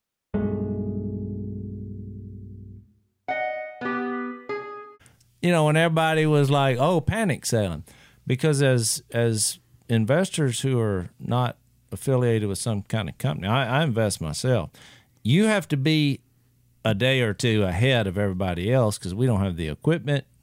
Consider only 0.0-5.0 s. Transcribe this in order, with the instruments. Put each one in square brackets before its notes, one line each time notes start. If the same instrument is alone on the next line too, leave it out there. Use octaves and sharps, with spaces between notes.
[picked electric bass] B1 G2 G#3 A3
[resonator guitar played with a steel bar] D#5 F#5
B3 G4
G#4